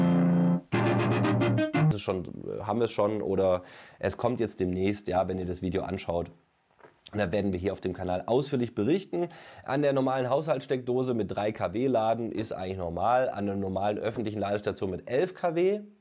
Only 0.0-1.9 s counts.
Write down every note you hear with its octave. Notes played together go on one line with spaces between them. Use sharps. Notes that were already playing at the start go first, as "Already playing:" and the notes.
Already playing: D3 F3 C4
A#2 G3 D4 F4 G#4
F4 G#4
F4 G#4
F4 G#4
D#4 G4
D4 F4
D#4
D#3 D4 F4